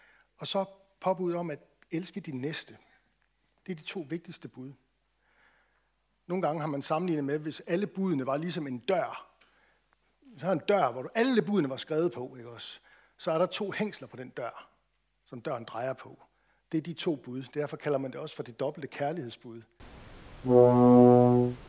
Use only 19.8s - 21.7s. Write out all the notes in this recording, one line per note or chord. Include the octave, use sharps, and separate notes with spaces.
B2